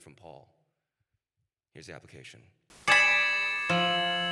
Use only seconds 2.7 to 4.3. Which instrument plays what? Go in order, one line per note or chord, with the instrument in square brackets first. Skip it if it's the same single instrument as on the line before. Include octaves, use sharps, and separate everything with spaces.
[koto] G#4 [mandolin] D5 B5 [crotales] G#6 A6 C7 [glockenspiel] C#7 E7
[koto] F3 [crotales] E6 F#7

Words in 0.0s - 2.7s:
from Paul. Here's the application